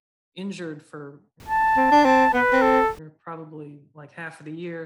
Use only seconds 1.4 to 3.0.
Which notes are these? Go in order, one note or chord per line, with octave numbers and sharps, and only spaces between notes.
A5
C4
D4
C4 A5
B3 B4
C4
A4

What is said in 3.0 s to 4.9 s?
probably like half of the year.